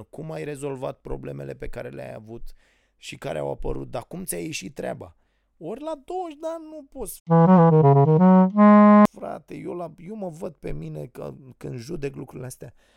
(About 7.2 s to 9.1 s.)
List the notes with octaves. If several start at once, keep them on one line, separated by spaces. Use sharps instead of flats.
E3
F#3
E3
D#3
C#3
C#3
D#3
F#3
G#3